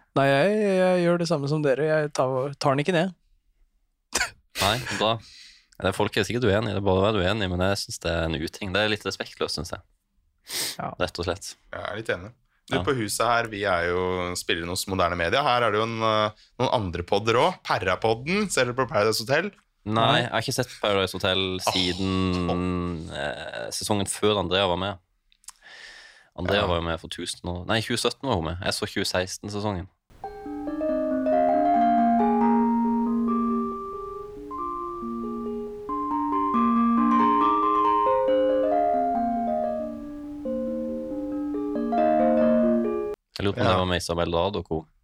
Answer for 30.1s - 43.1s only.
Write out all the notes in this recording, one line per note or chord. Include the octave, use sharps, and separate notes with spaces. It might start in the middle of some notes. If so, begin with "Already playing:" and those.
G#4 G5
D4
D#4 D5
D#5
C4 D5
C4
D#5
G4 F5
G5
D4
F5
A#3 G5
F5
A#3 G5
G#4 G#5
A#3 A#5
A#3
G#4
A#3
G4 D6
G4
G4
G#4
G#4
D4
C6
F4 D6
F4
A#3
G#4
G#4
G#4
D4 C6
D4 A#5
G4 C6
A#3 D6
A#3 D6
D4 C6
C6
G#4 A#5
D#4 D6
G#4 C6
C6
G#4 A#5
G#4 C5
D4 C5
G#4 D5
D#5
G#4 F5
C4 F5
A#3 G5
F5
G#4
D#5
A#3
D5
D4
D4
D4
A#3 C5
D#4
G4
D4
D4
G#4
A#3 D5
F5
D#4 D#5
A#3 C5
D#5
A#3 D5
F4
G#4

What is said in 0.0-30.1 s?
Nei, jeg, jeg gjør det samme som dere. Jeg tar, tar den ikke ned. Nei, bra. Det er folk er sikkert uenig, det er bare å være uenig, men jeg syns det er en uting. Det er litt respektløst, syns jeg. Ja. Rett og slett. Jeg er litt enig. Du Ja. på huset her, vi er jo spiller hos moderne media. Her er det jo en, eh, noen andre podder òg. Perrapodden, ser dere på Paradise Hotel? Nei, jeg har ikke sett Paradise Hotel siden eh, sesongen før Andrea var med. Andrea Ja. var jo med for 1000 år Nei, 2017 var hun med. Jeg så 2016-sesongen.